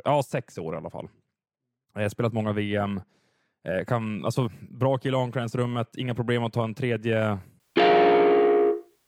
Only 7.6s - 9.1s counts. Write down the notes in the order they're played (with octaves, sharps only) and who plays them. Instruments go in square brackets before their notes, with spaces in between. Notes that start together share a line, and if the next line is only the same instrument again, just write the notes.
[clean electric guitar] F4 G#4 A#4 F5